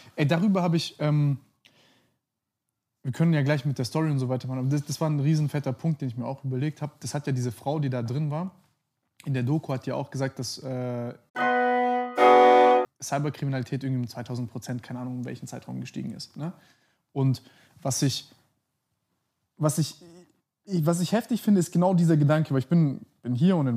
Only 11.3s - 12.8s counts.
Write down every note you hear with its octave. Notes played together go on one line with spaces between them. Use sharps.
B3 B4 D#5 C6
B3 D4 F#4 G#4 D#5 F5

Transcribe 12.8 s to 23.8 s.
Cyberkriminalität irgendwie um 2000 Prozent, keine Ahnung, in welchen Zeitraum gestiegen ist. Ne? Und was ich, was ich, was ich heftig finde, ist genau dieser Gedanke, weil ich bin, bin hier und in